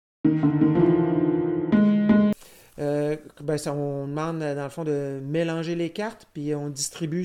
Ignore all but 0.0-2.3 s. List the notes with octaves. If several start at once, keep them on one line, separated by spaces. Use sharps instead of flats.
D#3
D3
D#3
F3
E3
G#3
G#3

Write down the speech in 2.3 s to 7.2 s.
euh, ben, on demande euh, dans le fond de mélanger les cartes, puis on distribue